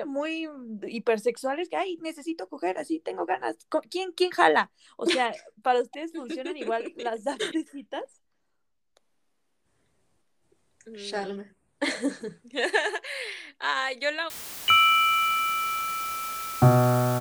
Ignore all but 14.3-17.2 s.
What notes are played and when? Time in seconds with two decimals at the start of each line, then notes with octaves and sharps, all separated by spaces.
14.68 E6 D7 F#7
16.62 B2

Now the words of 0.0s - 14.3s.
muy hipersexuales, que, ay, necesito coger, así tengo ganas. ¿Quién, quién jala? O sea, ¿para ustedes funcionan igual las apps de citas? Shalma. ah, yo la